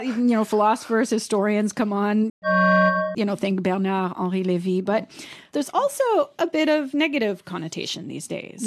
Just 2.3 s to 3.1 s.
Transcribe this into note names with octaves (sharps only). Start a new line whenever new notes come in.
F#3 D#5 C#6 G6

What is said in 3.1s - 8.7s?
You know, think Bernard Henri Lévy, but there's also a bit of negative connotation these days.